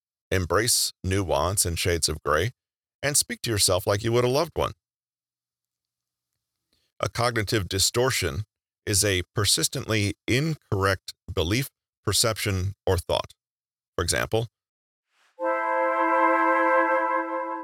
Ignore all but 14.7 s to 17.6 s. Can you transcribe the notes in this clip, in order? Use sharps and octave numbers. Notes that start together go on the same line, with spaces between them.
E4 C5 A5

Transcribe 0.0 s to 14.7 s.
embrace nuance and shades of gray, and speak to yourself like you would a loved one. A cognitive distortion is a persistently incorrect belief, perception, or thought. For example,